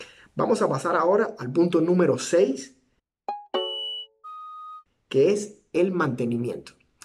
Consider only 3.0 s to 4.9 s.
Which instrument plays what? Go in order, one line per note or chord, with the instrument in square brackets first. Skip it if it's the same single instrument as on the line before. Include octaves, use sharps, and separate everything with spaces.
[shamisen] G#5
[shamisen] F#4 A4 C#5 [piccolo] F#7
[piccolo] D#6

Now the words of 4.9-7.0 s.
que es el mantenimiento.